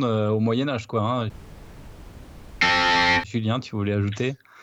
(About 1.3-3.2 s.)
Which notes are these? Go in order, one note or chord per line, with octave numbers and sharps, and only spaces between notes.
C4 A4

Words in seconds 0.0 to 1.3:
au Moyen Âge, quoi. Hein.